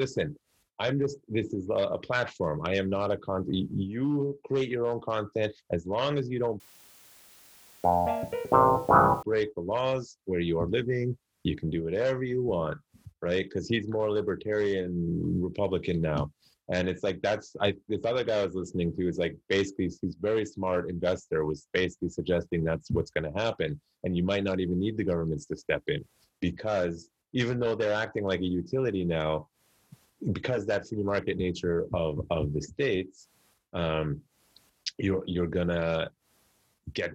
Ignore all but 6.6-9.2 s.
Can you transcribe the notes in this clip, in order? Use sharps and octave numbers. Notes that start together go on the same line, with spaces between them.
F2
A#3 D5 E5 F5 G#5 A5
A#4 B4
A1 C3 C5
A#1 G2 C#3 E3 G#3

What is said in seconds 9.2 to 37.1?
break the laws where you are living you can do whatever you want right? Because he's more libertarian republican now. And it's like that's I this other guy I was listening to is like basically he's very smart investor was basically suggesting that's what's going to happen, and you might not even need the governments to step in because even though they're acting like a utility now, because that free market nature of of the states, um, you're you're gonna get